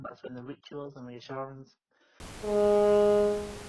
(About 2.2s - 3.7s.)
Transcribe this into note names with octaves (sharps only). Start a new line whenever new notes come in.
G#3